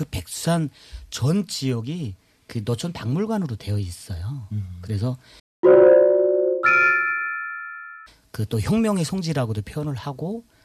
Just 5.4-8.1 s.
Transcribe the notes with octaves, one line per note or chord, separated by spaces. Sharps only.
F4 F#4 C5 D5
E6 F6 A6 D7 D#7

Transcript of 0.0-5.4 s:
백두산 전 지역이 그 노천 박물관으로 되어 있어요. 그래서